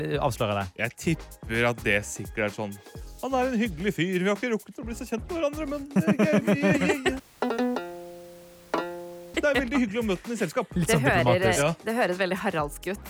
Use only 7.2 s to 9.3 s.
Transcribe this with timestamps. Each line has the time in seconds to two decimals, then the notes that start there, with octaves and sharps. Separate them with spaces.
7.42 B3
7.50 A#3
7.58 B3
7.76 F3
8.74 E3
8.78 F3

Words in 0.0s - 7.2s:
avslører det? Jeg tipper at det sikkert er sånn Han er en hyggelig fyr. Vi har ikke rukket å bli så kjent med hverandre, men det er, gøy.